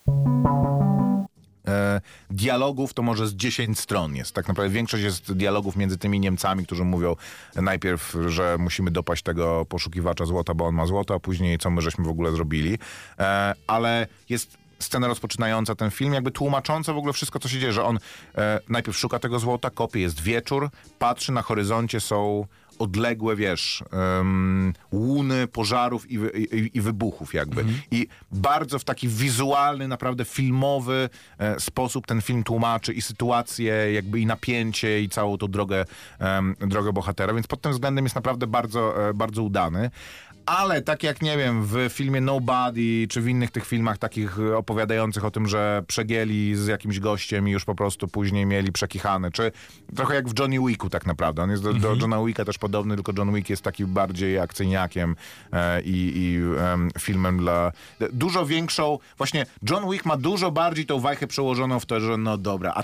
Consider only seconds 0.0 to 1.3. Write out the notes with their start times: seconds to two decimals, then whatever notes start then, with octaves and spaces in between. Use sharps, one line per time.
0.08 C#3
0.26 B3
0.44 C#3
0.62 C#3
0.80 G3
0.99 B3